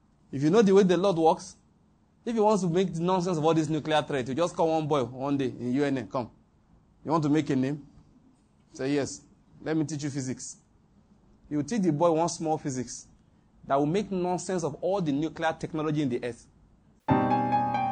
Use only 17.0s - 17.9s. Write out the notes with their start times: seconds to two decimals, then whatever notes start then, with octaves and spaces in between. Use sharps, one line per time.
17.08 B2 G3 C4 D#4 A5
17.30 G#5
17.52 G#5
17.74 G5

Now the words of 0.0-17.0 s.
If you know the way the Lord works, if he wants to make nonsense of all this nuclear threat, you just call one boy one day in UNN, come. You want to make a name? Say yes. Let me teach you physics. You teach the boy one small physics that will make nonsense of all the nuclear technology in the earth.